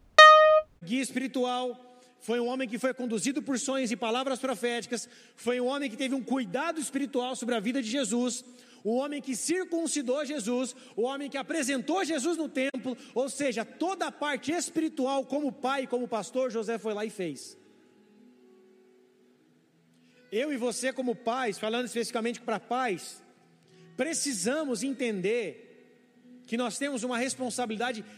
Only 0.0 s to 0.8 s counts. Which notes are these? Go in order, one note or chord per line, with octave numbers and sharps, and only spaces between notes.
D#5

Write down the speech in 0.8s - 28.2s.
guia espiritual, foi um homem que foi conduzido por sonhos e palavras proféticas, foi um homem que teve um cuidado espiritual sobre a vida de Jesus, o homem que circuncidou Jesus, o homem que apresentou Jesus no templo, ou seja, toda a parte espiritual, como pai como pastor, José foi lá e fez. Eu e você, como pais, falando especificamente para pais, precisamos entender que nós temos uma responsabilidade